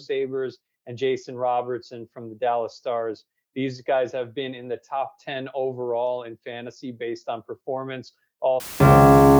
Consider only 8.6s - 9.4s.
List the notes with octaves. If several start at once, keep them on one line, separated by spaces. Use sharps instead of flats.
C#2